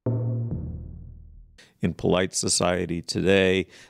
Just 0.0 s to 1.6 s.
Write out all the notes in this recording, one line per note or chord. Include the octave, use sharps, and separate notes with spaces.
A#2
D#1